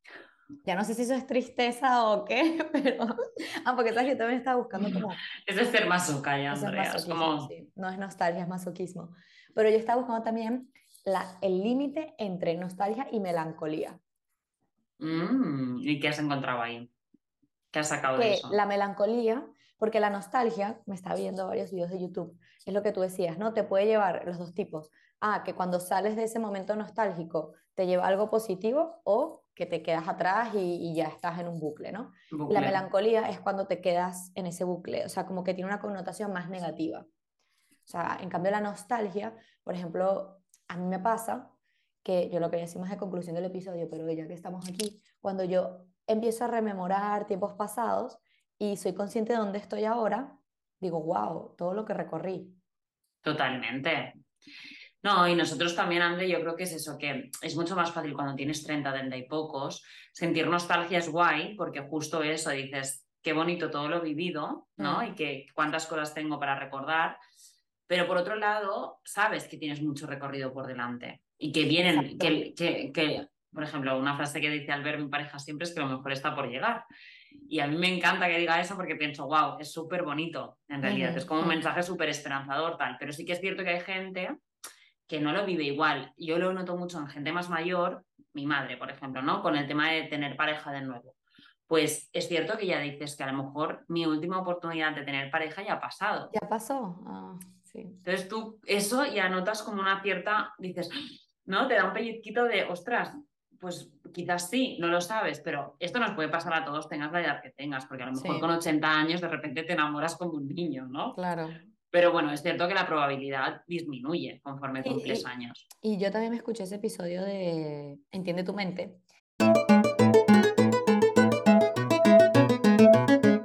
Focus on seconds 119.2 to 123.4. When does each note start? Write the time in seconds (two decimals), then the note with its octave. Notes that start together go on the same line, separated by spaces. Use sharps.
119.40 A2 E5
119.55 D5
119.69 G#3 D5
119.84 D5
119.99 A2 B4
120.14 A4
120.28 G#3
120.34 F#4
120.43 G#4
120.58 A2 B4
120.72 B4
120.87 G#3 A4
121.02 A4
121.16 A2 B4
121.32 D5
121.46 G#3 E5
121.61 G#4
121.76 B2 F#4
121.90 E4
122.05 G#3 E4
122.19 F#4
122.34 B2 C#4
122.49 B3
122.64 G#3 B3
122.79 A3
122.93 B2
123.08 C#4
123.23 G#3 C#4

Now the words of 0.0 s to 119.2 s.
Ya no sé si eso es tristeza o qué, pero... Ah, porque sabes, yo también estaba buscando como... Es de ser masoca ya, Eso es Andrea. Es masoquismo, como... sí. No es nostalgia, es masoquismo. Pero yo estaba buscando también la, el límite entre nostalgia y melancolía. Mm, ¿Y qué has encontrado ahí? ¿Qué has sacado de que eso? la melancolía, porque la nostalgia, me está viendo varios videos de YouTube, es lo que tú decías, ¿no? Te puede llevar los dos tipos. Ah, que cuando sales de ese momento nostálgico te lleva algo positivo o que te quedas atrás y, y ya estás en un bucle, ¿no? La melancolía es cuando te quedas en ese bucle, o sea, como que tiene una connotación más negativa. O sea, en cambio la nostalgia, por ejemplo, a mí me pasa que yo lo quería decir más de conclusión del episodio, pero ya que estamos aquí, cuando yo empiezo a rememorar tiempos pasados y soy consciente de dónde estoy ahora, digo, wow, todo lo que recorrí. Totalmente. No, y nosotros también, André, yo creo que es eso, que es mucho más fácil cuando tienes 30, 30 y pocos. Sentir nostalgia es guay, porque justo eso, dices, qué bonito todo lo vivido, ¿no? Mm. Y que cuántas cosas tengo para recordar. Pero por otro lado, sabes que tienes mucho recorrido por delante y que vienen, que, que, que, por ejemplo, una frase que dice Albert, mi pareja, siempre es que lo mejor está por llegar. Y a mí me encanta que diga eso porque pienso, wow, es súper bonito, en realidad. Es como un mensaje súper esperanzador, tal. Pero sí que es cierto que hay gente que no lo vive igual. Yo lo noto mucho en gente más mayor, mi madre, por ejemplo, ¿no? Con el tema de tener pareja de nuevo. Pues es cierto que ya dices que a lo mejor mi última oportunidad de tener pareja ya ha pasado. ¿Ya pasó? Ah, sí. Entonces tú eso ya notas como una cierta, dices, ¿no? Te da un pellizquito de, ostras, pues quizás sí, no lo sabes, pero esto nos puede pasar a todos, tengas la edad que tengas, porque a lo mejor Sí. con 80 años de repente te enamoras como un niño, ¿no? Claro. Pero bueno, es cierto que la probabilidad disminuye conforme cumples y- años. Y yo también me escuché ese episodio de Entiende tu mente.